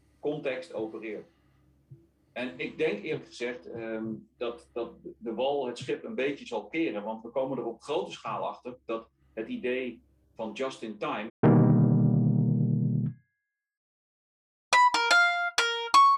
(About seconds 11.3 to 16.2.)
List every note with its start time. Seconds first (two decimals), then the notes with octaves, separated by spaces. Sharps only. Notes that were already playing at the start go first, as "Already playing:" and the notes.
11.43 B2 D3 D#3 G3 A#3
14.73 B5
14.94 A#4
15.11 F5
15.58 A#4
15.94 C#6